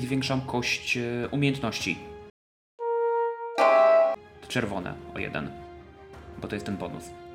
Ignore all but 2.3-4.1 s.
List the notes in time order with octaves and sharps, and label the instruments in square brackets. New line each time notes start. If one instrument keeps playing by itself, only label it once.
[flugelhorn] A#4
[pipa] G#3 C#4 G4 [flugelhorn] E5